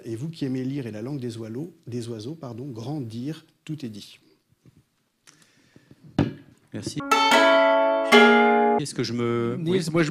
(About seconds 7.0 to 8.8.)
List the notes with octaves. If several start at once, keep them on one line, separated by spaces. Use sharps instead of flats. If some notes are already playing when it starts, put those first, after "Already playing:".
Already playing: C#4
A4
C#4 E4 A4 A#4
A#3 D4 F4 G#4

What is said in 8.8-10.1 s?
Est-ce que je me. Nils, Oui.